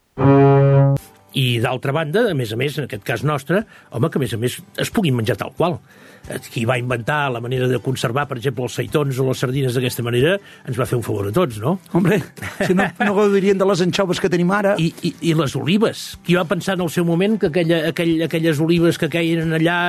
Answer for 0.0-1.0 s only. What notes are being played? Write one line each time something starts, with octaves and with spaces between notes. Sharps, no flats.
C#3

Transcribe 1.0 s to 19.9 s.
i d'altra banda, a més a més, en aquest cas nostre, home, que a més a més es puguin menjar tal qual. Qui va inventar la manera de conservar, per exemple, els seitons o les sardines d'aquesta manera, ens va fer un favor a tots, no? Hombre, si no, no gaudirien de les anxoves que tenim ara. I, i, i les olives. Qui va pensar en el seu moment que aquella, aquell, aquelles olives que queien allà